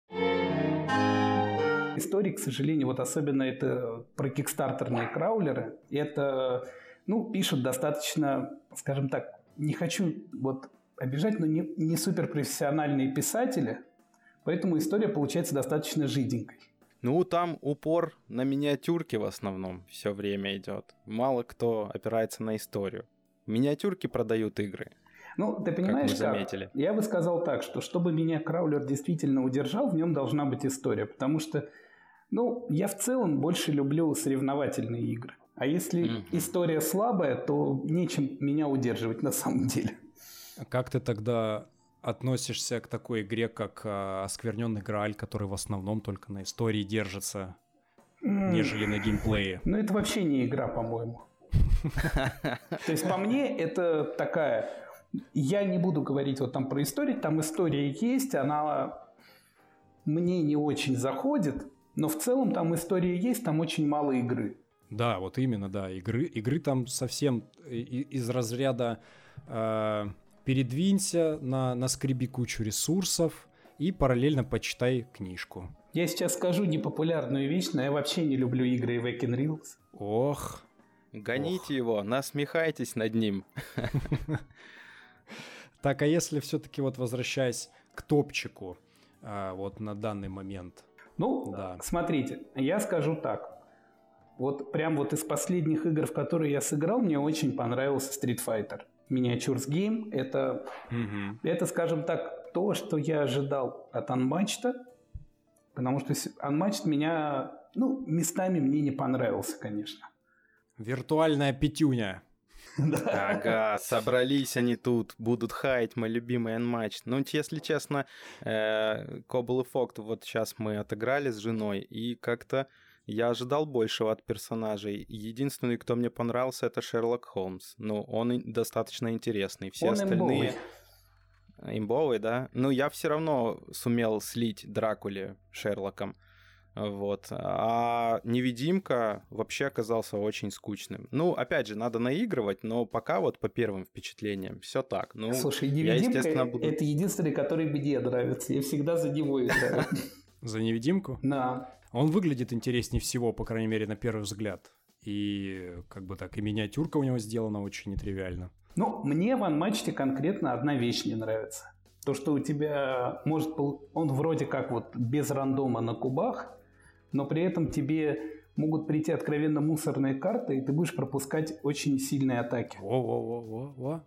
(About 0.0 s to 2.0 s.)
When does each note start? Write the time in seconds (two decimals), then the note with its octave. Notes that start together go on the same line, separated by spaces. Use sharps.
0.14 F#2 F3 A4 A#4
0.46 D#3 A3 D#4
0.88 G#2 G3 C4 G5 G#5 A#5
1.57 D3 A#4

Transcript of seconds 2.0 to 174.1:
историй, к сожалению, вот особенно это про кикстартерные краулеры, это, ну, пишут достаточно, скажем так, не хочу вот обижать, но не, не суперпрофессиональные писатели, поэтому история получается достаточно жиденькой. Ну, там упор на миниатюрки в основном все время идет. Мало кто опирается на историю. Миниатюрки продают игры. Ну, ты понимаешь, как мы заметили. Как? Я бы сказал так, что чтобы меня Краулер действительно удержал, в нем должна быть история, потому что, ну, я в целом больше люблю соревновательные игры. А если mm-hmm. история слабая, то нечем меня удерживать на самом деле. А как ты тогда относишься к такой игре, как э, Оскверненный Грааль, который в основном только на истории держится, mm. нежели на геймплее? Ну, это вообще не игра, по-моему. То есть, по мне, это такая я не буду говорить вот там про историю, там история есть, она мне не очень заходит, но в целом там история есть, там очень мало игры. Да, вот именно, да, игры, игры там совсем из разряда э, передвинься, на, на скреби кучу ресурсов и параллельно почитай книжку. Я сейчас скажу непопулярную вещь, но я вообще не люблю игры Wacken Reels. Ох. Гоните Ох. его, насмехайтесь над ним. Так, а если все-таки вот возвращаясь к топчику, а, вот на данный момент. Ну, да. смотрите, я скажу так. Вот прям вот из последних игр, в которые я сыграл, мне очень понравился Street Fighter. Miniatures Game— это, угу. это, скажем так, то, что я ожидал от Unmatched, потому что Unmatched меня, ну, местами мне не понравился, конечно. Виртуальная пятюня. Ага, собрались они тут, будут хаять мой любимый Unmatched. Ну, если честно, Кобл и Фокт вот сейчас мы отыграли с женой, и как-то я ожидал большего от персонажей. Единственный, кто мне понравился, это Шерлок Холмс. Ну, он достаточно интересный. Все он остальные... Имбовый. имбовый, да? Ну, я все равно сумел слить Дракуле Шерлоком. Вот. А невидимка вообще оказался очень скучным. Ну, опять же, надо наигрывать, но пока вот по первым впечатлениям все так. Ну, Слушай, невидимка я, буду... это единственный, который мне нравится. Я всегда за него играю. За невидимку? Да. Он выглядит интереснее всего, по крайней мере, на первый взгляд. И как бы так, и миниатюрка у него сделана очень нетривиально. Ну, мне в анматче конкретно одна вещь не нравится. То, что у тебя может... Он вроде как вот без рандома на кубах, но при этом тебе могут прийти откровенно мусорные карты, и ты будешь пропускать очень сильные атаки. Во-во-во-во.